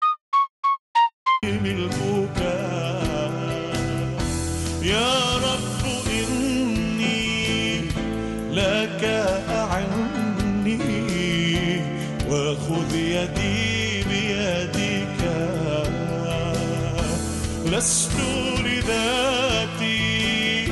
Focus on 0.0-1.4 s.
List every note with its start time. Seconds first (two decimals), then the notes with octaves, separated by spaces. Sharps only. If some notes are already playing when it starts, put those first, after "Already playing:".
0.02 D#6
0.33 C#6
0.64 C#6
0.95 A#5
1.26 C6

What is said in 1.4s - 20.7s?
ملكك يا رب وخذ يدي بيدك. لست لذاتي